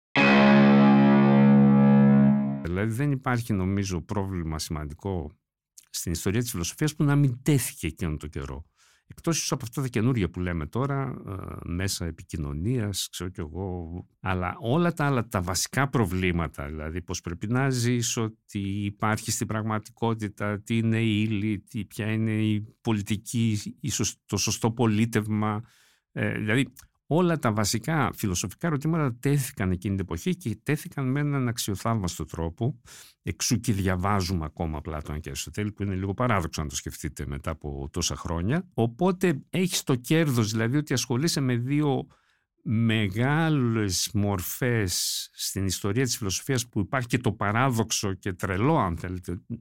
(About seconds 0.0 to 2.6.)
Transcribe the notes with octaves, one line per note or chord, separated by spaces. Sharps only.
C#2 C#3